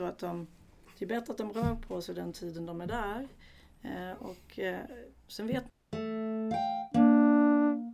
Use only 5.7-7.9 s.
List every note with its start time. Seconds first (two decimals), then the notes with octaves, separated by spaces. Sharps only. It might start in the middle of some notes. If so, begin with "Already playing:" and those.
5.93 A3
6.51 F5 G5
6.94 A#3 D4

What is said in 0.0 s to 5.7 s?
att de, det är bättre att de rör på sig den tiden de är där. Eh, Och eh, sen vet